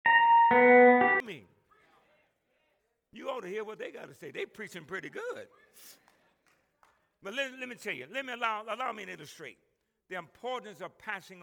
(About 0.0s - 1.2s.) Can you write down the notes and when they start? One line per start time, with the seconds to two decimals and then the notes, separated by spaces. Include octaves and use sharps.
0.06 A#5
0.51 B3
1.01 G4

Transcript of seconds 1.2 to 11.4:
me. You ought to hear what they got to say. They preaching pretty good. But let, let me tell you, let me allow, allow me to illustrate the importance of passing